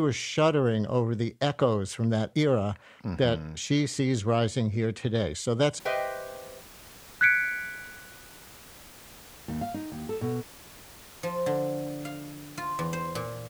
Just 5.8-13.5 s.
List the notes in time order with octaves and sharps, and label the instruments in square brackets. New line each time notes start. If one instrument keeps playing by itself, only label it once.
[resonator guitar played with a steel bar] G4 B4 C5 D#5 E5 G5
[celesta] F#6 G#6 B6 C#7 D7
[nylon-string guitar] D#2
F5
D#4
D#2
A4
B2
[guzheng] F3
D3
F5
F4
E2
C5
A#2